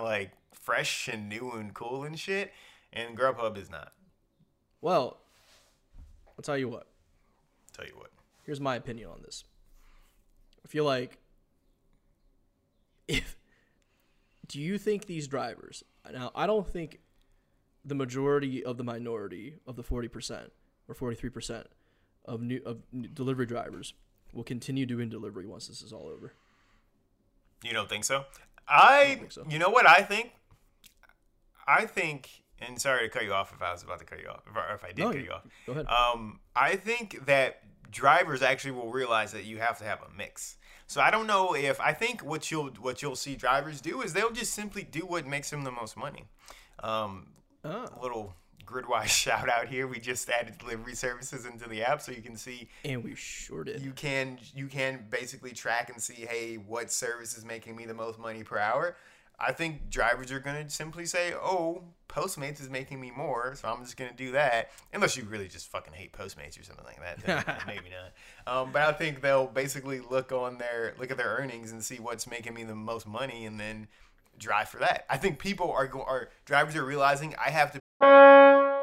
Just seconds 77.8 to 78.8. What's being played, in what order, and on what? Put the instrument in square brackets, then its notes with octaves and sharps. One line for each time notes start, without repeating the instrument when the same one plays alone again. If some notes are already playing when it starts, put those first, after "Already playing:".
[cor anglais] C#4 [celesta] C#5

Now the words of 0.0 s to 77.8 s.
like fresh and new and cool and shit, and Grubhub is not. Well, I'll tell you what. Tell you what. Here's my opinion on this. I feel like if do you think these drivers now I don't think the majority of the minority of the 40% or 43% of new of new delivery drivers will continue doing delivery once this is all over. You don't think so? I, think so. you know what I think? I think, and sorry to cut you off if I was about to cut you off, if I, if I did No, cut you- off. go ahead. Um, I think that drivers actually will realize that you have to have a mix. So I don't know if I think what you'll what you'll see drivers do is they'll just simply do what makes them the most money. Um, a little gridwise shout out here. We just added delivery services into the app, so you can see And we sure did. you can you can basically track and see hey what service is making me the most money per hour i think drivers are going to simply say oh postmates is making me more so i'm just going to do that unless you really just fucking hate postmates or something like that maybe not um, but i think they'll basically look on their look at their earnings and see what's making me the most money and then drive for that i think people are go- are drivers are realizing i have to